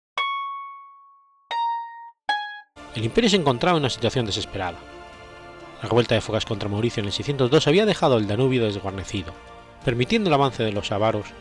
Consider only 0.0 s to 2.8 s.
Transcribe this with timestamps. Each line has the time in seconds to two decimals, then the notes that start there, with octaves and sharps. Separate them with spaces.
0.18 C#6
1.51 A#5
2.29 G#5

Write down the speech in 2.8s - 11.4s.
el imperio se encontraba en una situación desesperada. La revuelta de Fogas contra Mauricio en el 602 había dejado el Danubio desguarnecido, permitiendo el avance de los avaros